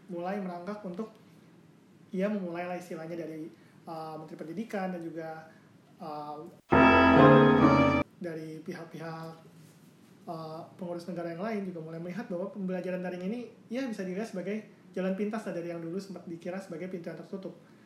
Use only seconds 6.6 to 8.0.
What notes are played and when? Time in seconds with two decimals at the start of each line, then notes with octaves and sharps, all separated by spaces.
6.72 F1 E4
7.16 D3 A#3 G#4 C5
7.61 C#3 C#4 D#4 D5